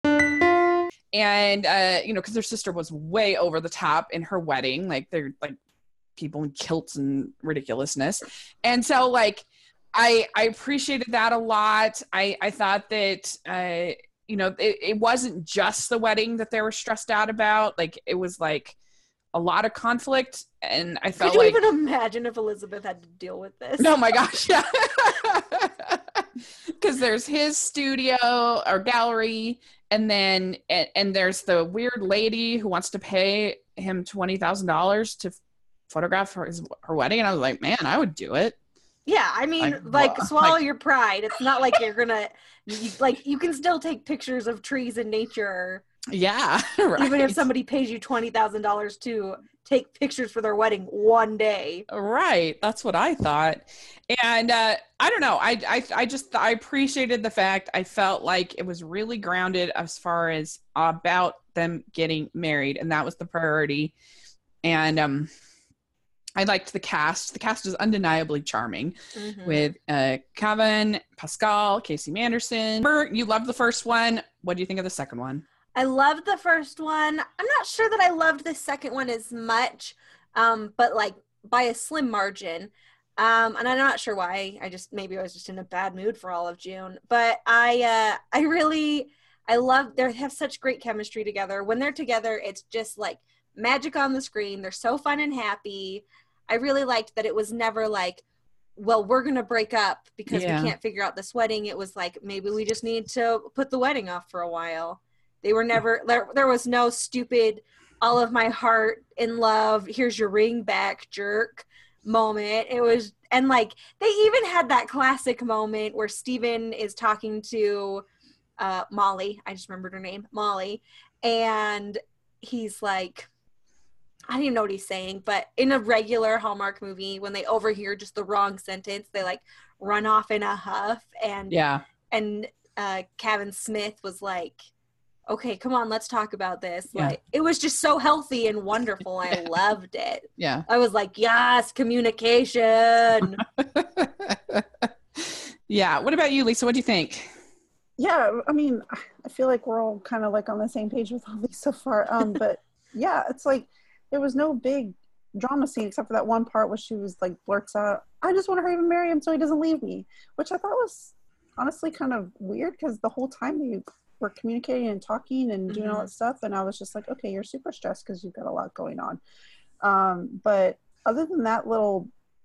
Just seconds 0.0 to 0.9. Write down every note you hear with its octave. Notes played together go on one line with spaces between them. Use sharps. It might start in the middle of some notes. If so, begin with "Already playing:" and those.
D4
B6
F4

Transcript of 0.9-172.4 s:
And uh you know because her sister was way over the top in her wedding like they're like people in kilts and ridiculousness. And so like i i appreciated that a lot. I i thought that uh you know it, it wasn't just the wedding that they were stressed out about. Like it was like a lot of conflict and i felt Could you like even imagine if elizabeth had to deal with this? No, my gosh yeah. Because there's his studio or gallery and then and, and, there's the weird lady who wants to pay him $20000 to photograph her, his, her wedding and i was like man i would do it yeah i mean like, like swallow like, your pride it's not like you're gonna you, like you can still take pictures of trees in nature Yeah, right. Even if somebody pays you twenty thousand dollars to take pictures for their wedding one day. Right. That's what I thought. And uh, I don't know. I, I I just I appreciated the fact I felt like it was really grounded as far as about them getting married, and that was the priority. And um, I liked the cast. The cast is undeniably charming mm-hmm. with uh, Kevin, Pascale, Casey Manderson. You loved the first one. What do you think of the second one? I loved the first one. I'm not sure that I loved the second one as much, um, but like by a slim margin. Um, and I'm not sure why. I just maybe I was just in a bad mood for all of June. But I uh, I really I love they have such great chemistry together. When they're together, it's just like magic on the screen. They're so fun and happy. I really liked that it was never like, well, we're going to break up because yeah. we can't figure out this wedding. It was like, maybe we just need to put the wedding off for a while. They were never, there, there was no stupid, all of my heart in love, here's your ring back, jerk moment. It was, and like, they even had that classic moment where Steven is talking to uh, Molly. I just remembered her name, Molly. And he's like, I don't even know what he's saying, but in a regular Hallmark movie, when they overhear just the wrong sentence, they like run off in a huff. And yeah, and uh, Kevin Smith was like, "Okay, come on, let's talk about this." Yeah. Like it was just so healthy and wonderful. I loved it. Yeah, I was like, "Yes, communication." yeah. What about you, Lisa? What do you think? Yeah, I mean, I feel like we're all kind of like on the same page with all these so far. Um, but yeah, it's like there was no big drama scene except for that one part where she was like blurts out, "I just want to hurry and marry him so he doesn't leave me," which I thought was honestly kind of weird because the whole time they were communicating and talking and doing mm-hmm. all that stuff, and I was just like, "Okay, you're super stressed because you've got a lot going on." Um, but other than that little